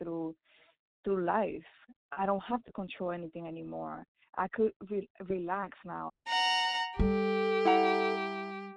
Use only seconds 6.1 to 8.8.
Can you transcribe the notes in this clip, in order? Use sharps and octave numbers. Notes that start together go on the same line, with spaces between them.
F#5 A#5
G3 G4 A4
E4 F#5 A#5